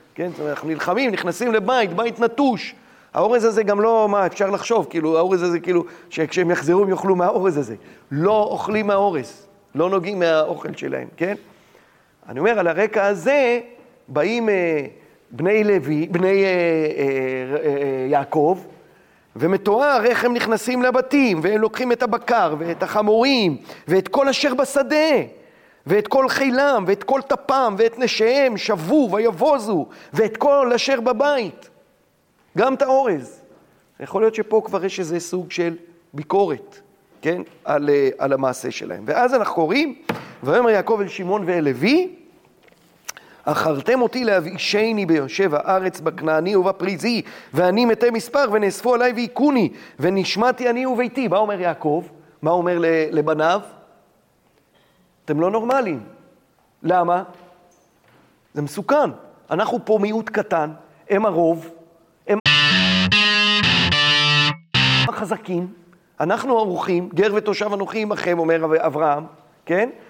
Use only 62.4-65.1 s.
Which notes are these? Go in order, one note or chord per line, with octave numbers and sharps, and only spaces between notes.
D3
F#2
G#3
F2 B2
D3 D5
C2 C3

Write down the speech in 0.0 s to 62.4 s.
כן? זאת אומרת, אנחנו נלחמים, נכנסים לבית, בית נטוש. האורז הזה גם לא, מה, אפשר לחשוב, כאילו, האורז הזה, כאילו, שכשהם יחזרו הם יאכלו מהאורז הזה. לא אוכלים מהאורז, לא נוגעים מהאוכל שלהם, כן? אני אומר, על הרקע הזה, באים אה, בני לוי, בני אה, אה, אה, יעקב, ומתואר איך הם נכנסים לבתים, והם לוקחים את הבקר, ואת החמורים, ואת כל אשר בשדה, ואת כל חילם, ואת כל טפם, ואת נשיהם, שבו ויבוזו, ואת כל אשר בבית. גם את האורז. יכול להיות שפה כבר יש איזה סוג של ביקורת, כן, על, אה, על המעשה שלהם. ואז אנחנו קוראים, ויאמר יעקב אל שמעון ואל לוי, אחרתם אותי להבישני ביושב הארץ בכנעני ובפריזי, ואני מתי מספר, ונאספו עליי והיכוני, ונשמעתי אני וביתי. מה אומר יעקב? מה אומר לבניו? אתם לא נורמליים. למה? זה מסוכן. אנחנו פה מיעוט קטן, הם הרוב, הם